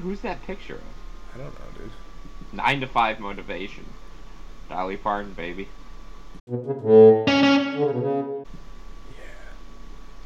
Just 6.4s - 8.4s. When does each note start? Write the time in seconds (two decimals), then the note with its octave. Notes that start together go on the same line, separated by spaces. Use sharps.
6.50 B2
6.66 C#3
6.81 A2
7.28 C#4
7.43 C#4
7.75 D3
7.82 C#3
7.91 B2
7.99 C#3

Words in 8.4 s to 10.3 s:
Yeah.